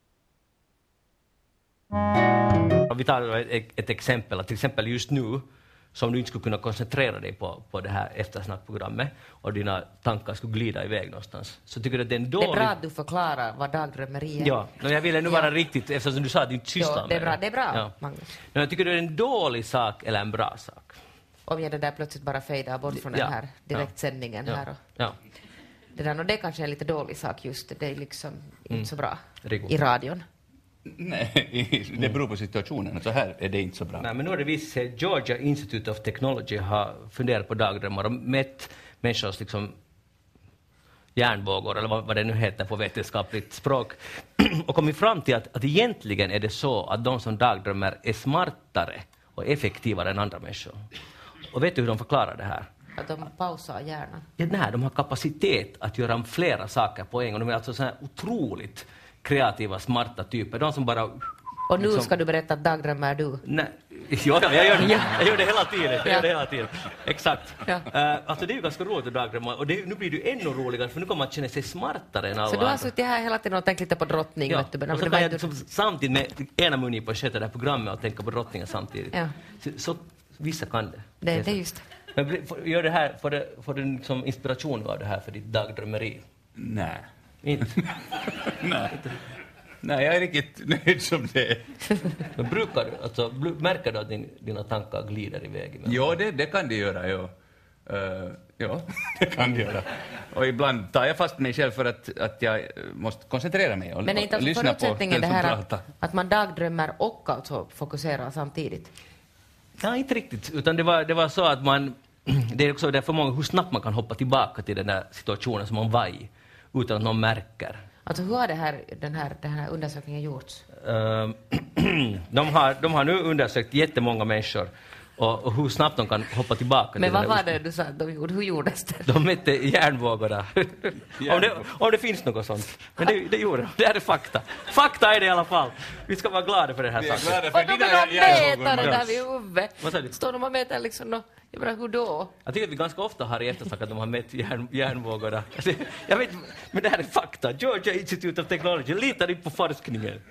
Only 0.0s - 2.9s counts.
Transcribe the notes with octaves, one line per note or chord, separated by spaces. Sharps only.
F#2 G#3
A#2 E4 F#4 D5 E5 F#5
G2 E3
C#3 F3 F#4 D#5